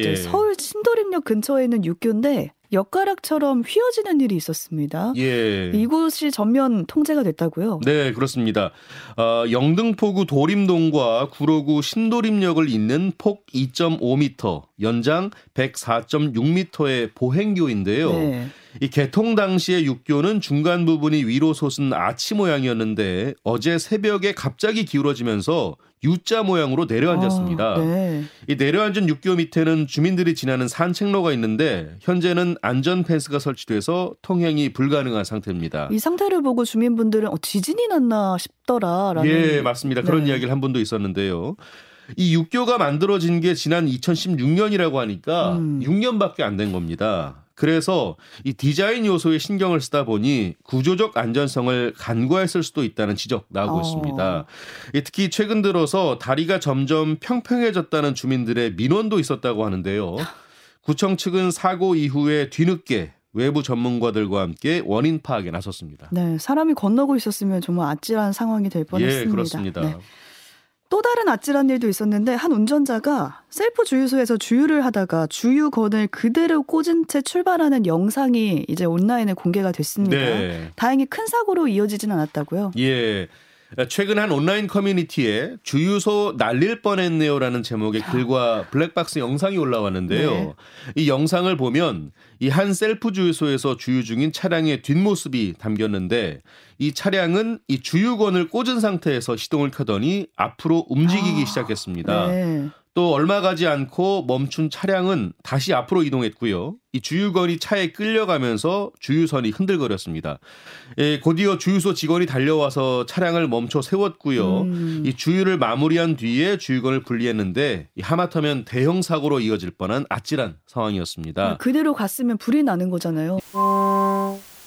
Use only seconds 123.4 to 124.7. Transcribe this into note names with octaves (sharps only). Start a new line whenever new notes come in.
G3 C6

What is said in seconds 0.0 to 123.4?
이제 서울 신도림역 근처에 있는 육교인데 엿가락처럼 휘어지는 일이 있었습니다. 예. 이곳이 전면 통제가 됐다고요? 네, 그렇습니다. 어, 영등포구 도림동과 구로구 신도림역을 잇는 폭 2.5m, 연장 104.6m의 보행교인데요. 네. 이 개통 당시의 육교는 중간 부분이 위로 솟은 아치 모양이었는데 어제 새벽에 갑자기 기울어지면서 U자 모양으로 내려앉았습니다. 아, 네. 이 내려앉은 육교 밑에는 주민들이 지나는 산책로가 있는데 현재는 안전 펜스가 설치돼서 통행이 불가능한 상태입니다. 이 상태를 보고 주민분들은 어, 지진이 났나 싶더라라는 예, 맞습니다. 그런 네. 이야기를 한 분도 있었는데요. 이 육교가 만들어진 게 지난 2016년이라고 하니까 음. 6년밖에 안 된 겁니다. 그래서 이 디자인 요소에 신경을 쓰다 보니 구조적 안전성을 간과했을 수도 있다는 지적 나오고 어. 있습니다. 특히 최근 들어서 다리가 점점 평평해졌다는 주민들의 민원도 있었다고 하는데요. 구청 측은 사고 이후에 뒤늦게 외부 전문가들과 함께 원인 파악에 나섰습니다. 네, 사람이 건너고 있었으면 정말 아찔한 상황이 될 뻔했습니다. 예, 그렇습니다. 네. 또 다른 아찔한 일도 있었는데 한 운전자가 셀프 주유소에서 주유를 하다가 주유건을 그대로 꽂은 채 출발하는 영상이 이제 온라인에 공개가 됐습니다. 네. 다행히 큰 사고로 이어지진 않았다고요. 예. 최근 한 온라인 커뮤니티에 주유소 날릴 뻔했네요라는 제목의 글과 블랙박스 영상이 올라왔는데요. 네. 이 영상을 보면 이 한 셀프 주유소에서 주유 중인 차량의 뒷모습이 담겼는데 이 차량은 이 주유건을 꽂은 상태에서 시동을 켜더니 앞으로 움직이기 아, 시작했습니다. 네. 또 얼마 가지 않고 멈춘 차량은 다시 앞으로 이동했고요. 이 주유건이 차에 끌려가면서 주유선이 흔들거렸습니다. 예, 곧이어 주유소 직원이 달려와서 차량을 멈춰 세웠고요. 음. 이 주유를 마무리한 뒤에 주유건을 분리했는데 하마터면 대형 사고로 이어질 뻔한 아찔한 상황이었습니다. 그대로 갔으면 불이 나는 거잖아요.